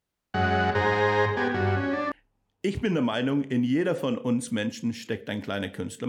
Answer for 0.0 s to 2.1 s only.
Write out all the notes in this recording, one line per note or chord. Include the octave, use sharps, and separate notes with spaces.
F#2 G#3 F#5
G#2 G#4 C5 A#5
B3 G4 G#5
G2 F#4
C#4
D4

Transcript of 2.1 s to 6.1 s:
Ich bin der Meinung, in jeder von uns Menschen steckt ein kleiner Künstler.